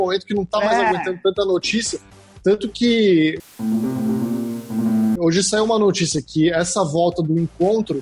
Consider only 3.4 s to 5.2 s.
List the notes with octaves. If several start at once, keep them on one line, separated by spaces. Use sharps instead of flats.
A2
A#2
C3
A2
C3
A#2
A2
A#2
A2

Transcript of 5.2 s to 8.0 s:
hoje saiu uma notícia que essa volta do encontro